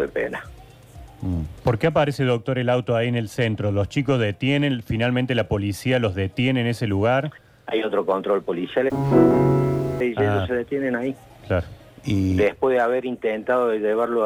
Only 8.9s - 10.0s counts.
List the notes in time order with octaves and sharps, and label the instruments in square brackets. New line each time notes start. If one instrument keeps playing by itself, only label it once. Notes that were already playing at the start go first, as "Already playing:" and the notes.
[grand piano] C#3
F#3 B3 E4
C#3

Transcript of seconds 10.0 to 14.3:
y Ah. ellos se detienen ahí. Claro, Y Después de haber intentado de llevarlo